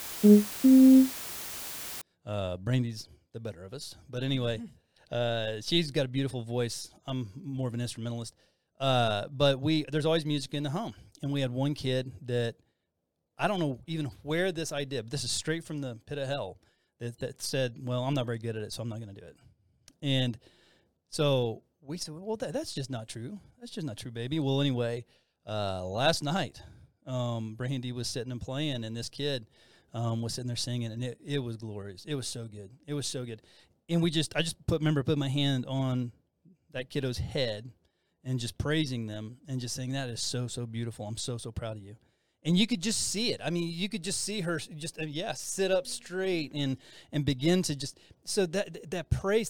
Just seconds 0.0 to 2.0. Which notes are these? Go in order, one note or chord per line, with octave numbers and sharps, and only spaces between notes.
G#3
C4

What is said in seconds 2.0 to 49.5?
Uh, Brandy's the better of us, but anyway, uh, she's got a beautiful voice. I'm more of an instrumentalist. Uh, but we there's always music in the home, and we had one kid that I don't know even where this idea. But this is straight from the pit of hell that, that said, well, I'm not very good at it, so I'm not going to do it. And so we said, well, that, that's just not true. That's just not true, baby. Well, anyway, uh, last night, um, Brandy was sitting and playing, and this kid um, was sitting there singing, and it, it was glorious. It was so good. It was so good. And we just, I just put, remember, put my hand on that kiddo's head and just praising them and just saying, that is so, so beautiful. I'm so, so proud of you and you could just see it. I mean, you could just see her just uh, yeah, sit up straight and and begin to just so that that praise.